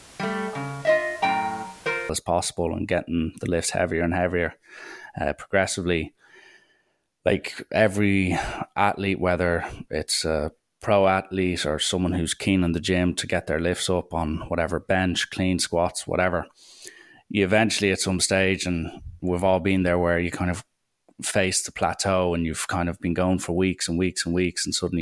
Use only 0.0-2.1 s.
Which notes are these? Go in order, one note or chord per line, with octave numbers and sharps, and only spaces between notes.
G3 A3
C#3
F4 D#5 E5
F#2 A2 G5 A#5
F4 A#4 C5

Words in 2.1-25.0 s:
as possible and getting the lifts heavier and heavier uh, progressively. Like every athlete, whether it's a pro athlete or someone who's keen in the gym to get their lifts up on whatever bench, clean squats, whatever, you eventually at some stage, and we've all been there where you kind of face the plateau and you've kind of been going for weeks and weeks and weeks and suddenly